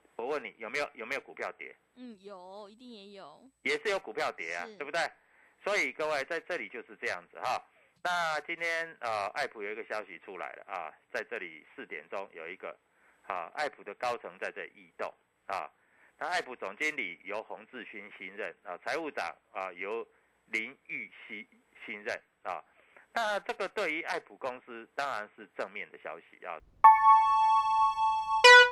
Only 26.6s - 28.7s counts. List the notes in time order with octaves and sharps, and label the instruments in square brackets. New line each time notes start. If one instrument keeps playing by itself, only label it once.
[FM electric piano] A5 C#6
[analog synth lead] B4